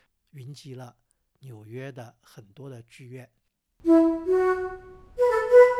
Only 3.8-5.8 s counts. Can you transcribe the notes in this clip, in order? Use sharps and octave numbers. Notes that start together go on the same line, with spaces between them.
E4
F#4
B4
A4
B4